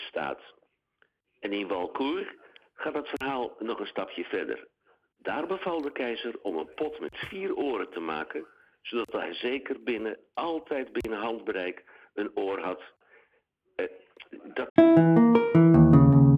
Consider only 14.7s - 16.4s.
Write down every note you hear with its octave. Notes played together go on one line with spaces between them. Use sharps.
E4
E3
A#3
A#4
E3
D#2
C#3
D#2